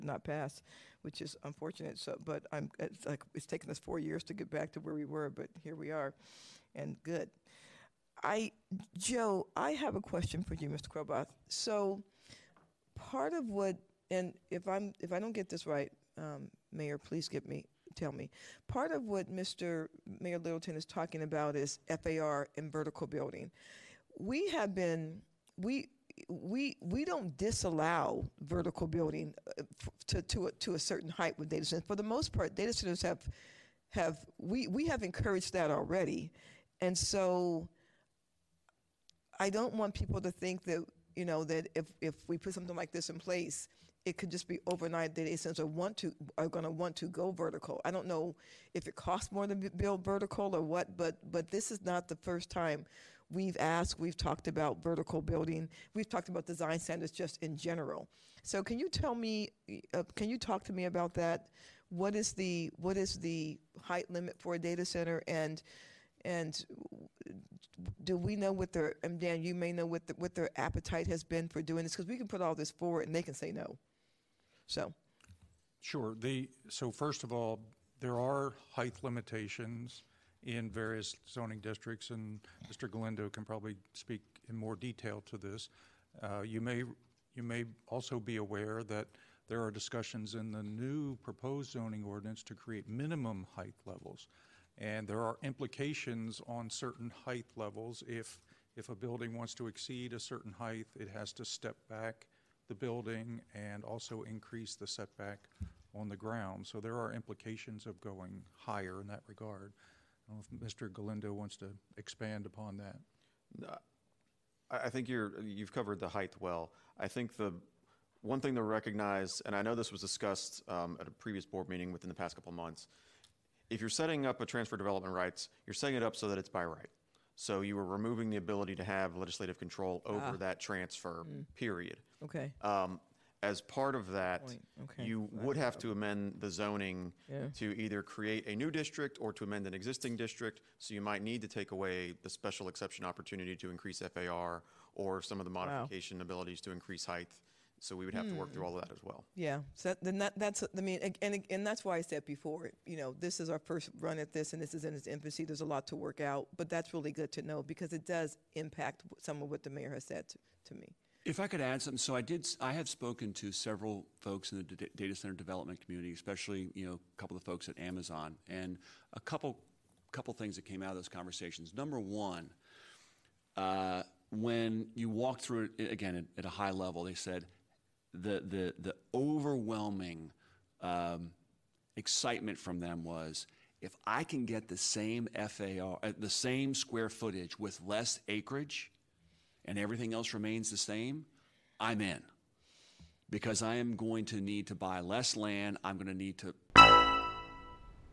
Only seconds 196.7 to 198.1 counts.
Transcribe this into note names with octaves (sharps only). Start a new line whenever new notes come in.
A1 B5 E6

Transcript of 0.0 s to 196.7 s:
not pass, which is unfortunate. So, but I'm it's like it's taken us four years to get back to where we were, but here we are, and good. I, Joe, I have a question for you, Mr. Kroboth. So, part of what, and if I'm if I don't get this right, um, Mayor, please get me tell me. Part of what Mr. Mayor Littleton is talking about is FAR and vertical building. We have been we we we don't disallow vertical building uh, to to a, to a certain height with data centers. For the most part, data centers have have we we have encouraged that already, and so I don't want people to think that you know that if if we put something like this in place, it could just be overnight that essentially want to are going to want to go vertical. I don't know if it costs more to build vertical or what, but but this is not the first time we've asked. We've talked about vertical building. We've talked about design standards just in general. So can you tell me? Uh, can you talk to me about that? What is the what is the height limit for a data center and and do we know what their and Dan, you may know what the, what their appetite has been for doing this because we can put all this forward and they can say no. So, Sure. The, so first of all, there are height limitations in various zoning districts, and Mr. Galindo can probably speak in more detail to this. Uh, You may, you may also be aware that there are discussions in the new proposed zoning ordinance to create minimum height levels. And there are implications on certain height levels. If, if a building wants to exceed a certain height, it has to step back the building and also increase the setback on the ground. So there are implications of going higher in that regard. I don't know if Mr. Galindo wants to expand upon that. I, I think you're, you've covered the height well. I think the one thing to recognize, and I know this was discussed um, at a previous board meeting within the past couple months, if you're setting up a transfer development rights, you're setting it up so that it's by right. So you are removing the ability to have legislative control over that transfer, period. okay. Um, as part of that, Okay. you would have to amend the zoning Yeah. to either create a new district or to amend an existing district. So you might need to take away the special exception opportunity to increase FAR or some of the modification abilities to increase height. So we would have to work Hmm. through all of that as well. Yeah, so then that, that's, I mean, and, and that's why I said before, you know, this is our first run at this and this is in its infancy. There's a lot to work out, but that's really good to know because it does impact some of what the mayor has said to, to me. If I could add something, so I did. I have spoken to several folks in the d- data center development community, especially you know a couple of folks at Amazon, and a couple couple things that came out of those conversations. Number one, uh, when you walk through it again at, at a high level, they said the the the overwhelming um, excitement from them was if I can get the same FAR, uh, the same square footage with less acreage, and everything else remains the same, I'm in. Because I am going to need to buy less land, I'm going to need to